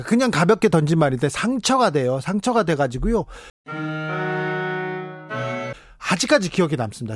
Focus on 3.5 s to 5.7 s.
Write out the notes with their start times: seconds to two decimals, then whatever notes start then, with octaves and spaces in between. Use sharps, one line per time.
3.68 D#3 A#4
4.09 F#3
5.30 B2 A3 C#5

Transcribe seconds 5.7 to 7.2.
아직까지 기억에 남습니다.